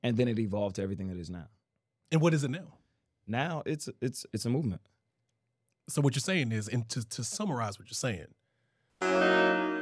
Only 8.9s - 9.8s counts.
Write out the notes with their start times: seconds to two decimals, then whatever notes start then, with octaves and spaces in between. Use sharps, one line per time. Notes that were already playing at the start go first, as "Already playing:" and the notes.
9.00 F#3
9.05 E4
9.10 C#4
9.15 A#3
9.20 D#4